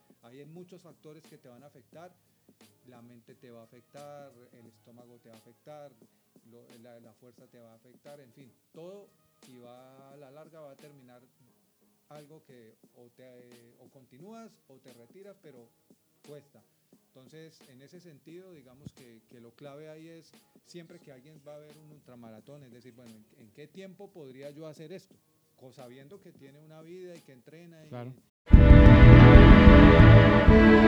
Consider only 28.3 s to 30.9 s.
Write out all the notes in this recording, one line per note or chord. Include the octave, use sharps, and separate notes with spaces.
C3 E3 G#3 D4
B2
B2
B2
C3
B2
C3
D3
C3
C3
A2
G#2 D3 A3 E4